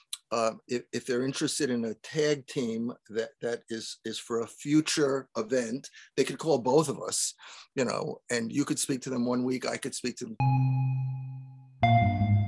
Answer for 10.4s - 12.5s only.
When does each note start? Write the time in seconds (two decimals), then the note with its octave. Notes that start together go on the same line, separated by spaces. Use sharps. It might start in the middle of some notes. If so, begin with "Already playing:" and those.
Already playing: C3 G#5
11.82 A#2 F5
12.02 G2
12.20 G#2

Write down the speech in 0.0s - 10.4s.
Uh, if, if they're interested in a tag team that that is is for a future event, they could call both of us, you know, and you could speak to them one week, I could speak to them